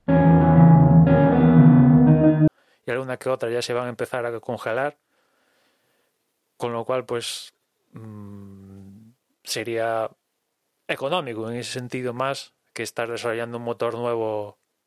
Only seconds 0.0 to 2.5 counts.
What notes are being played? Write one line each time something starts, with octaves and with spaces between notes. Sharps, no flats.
E2 C#4
E2
E3
C#3
E2
E2
D#2 C#4
D#2
B3
E3
C#3
D#2
D#2
D#3 D#4
D#4